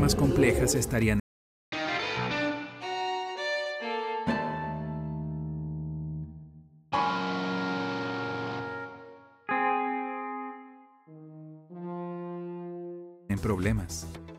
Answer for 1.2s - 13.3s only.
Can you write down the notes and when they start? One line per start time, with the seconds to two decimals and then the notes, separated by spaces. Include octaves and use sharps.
1.73 D#3 D#4
1.87 G3 F4
2.00 A4 B4
2.16 B1
2.31 D4
2.80 F#4 A#5
3.37 D5
3.80 A#3 A4
4.27 D#2 A3 D5 A5
6.93 F#2 A#2 C#4 A#4 G#5 B5 C#6
9.49 C4 G#4
11.08 D#3
11.71 F3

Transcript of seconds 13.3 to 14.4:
en problemas.